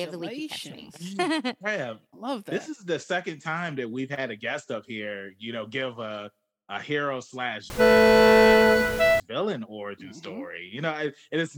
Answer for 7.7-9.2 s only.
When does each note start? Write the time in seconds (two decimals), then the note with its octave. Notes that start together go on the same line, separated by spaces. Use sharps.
7.79 A3 B4
9.00 E5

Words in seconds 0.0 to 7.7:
of the week you catch me. yeah, love that. This is the second time that we've had a guest up here, you know, give a a hero slash